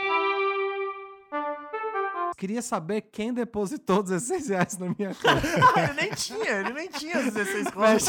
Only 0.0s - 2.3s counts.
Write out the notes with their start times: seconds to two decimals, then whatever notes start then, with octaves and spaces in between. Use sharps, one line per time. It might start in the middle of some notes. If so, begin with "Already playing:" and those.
Already playing: G4
0.09 E4
1.33 D4
1.73 A4
1.95 G4
2.15 F4